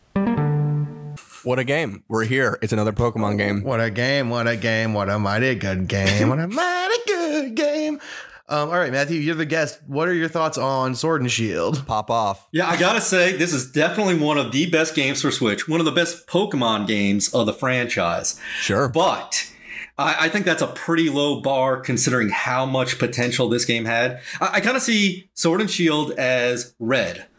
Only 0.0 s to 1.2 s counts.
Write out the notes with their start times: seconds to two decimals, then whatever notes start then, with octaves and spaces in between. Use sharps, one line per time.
0.16 G3
0.27 A#3
0.37 D3